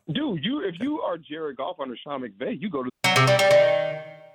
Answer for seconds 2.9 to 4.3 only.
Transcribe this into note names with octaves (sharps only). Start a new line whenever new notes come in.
F#3
C3
G3
G3
D#3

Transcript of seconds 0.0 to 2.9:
Dude, you if you are Jared Goff under Sean McVay, you go to